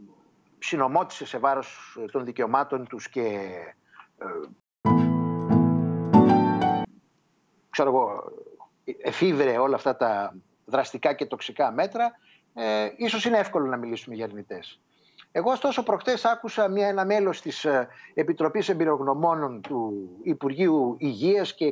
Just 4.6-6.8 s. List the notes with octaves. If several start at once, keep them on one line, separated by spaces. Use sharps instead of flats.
A2 E3 B3 B5
A2 E3 B3
A2 F#3 B3 D4 A5
G5
F#5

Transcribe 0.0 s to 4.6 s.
συνομότησε σε βάρος των δικαιωμάτων τους και ε,